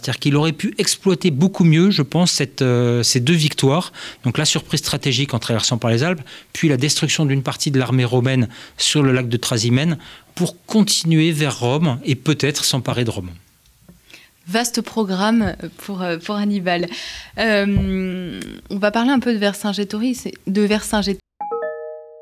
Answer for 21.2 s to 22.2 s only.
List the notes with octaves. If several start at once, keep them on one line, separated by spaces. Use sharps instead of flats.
G#5
A#4
D#5